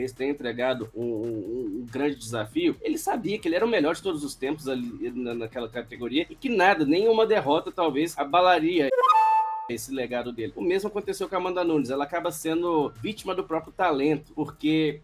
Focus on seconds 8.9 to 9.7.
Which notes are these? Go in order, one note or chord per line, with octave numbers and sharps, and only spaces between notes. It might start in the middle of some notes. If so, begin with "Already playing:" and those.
C5
B4
C6
D#6
A5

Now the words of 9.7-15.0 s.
esse legado dele. O mesmo aconteceu com a Amanda Nunes, ela acaba sendo vítima do próprio talento, porque